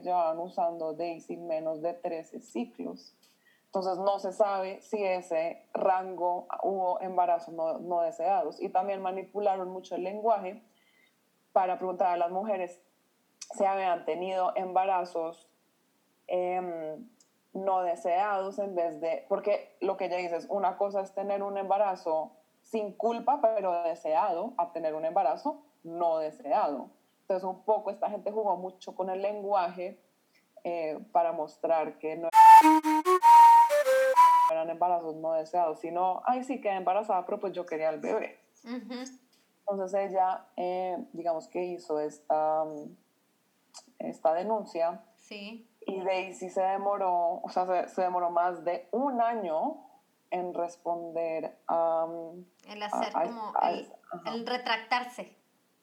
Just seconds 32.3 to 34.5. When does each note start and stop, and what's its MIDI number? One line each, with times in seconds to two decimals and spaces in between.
32.34 32.61 81
32.63 32.78 63
32.84 32.99 63
33.05 33.16 66
33.22 33.60 82
33.70 33.81 74
33.85 34.12 72
34.16 34.45 83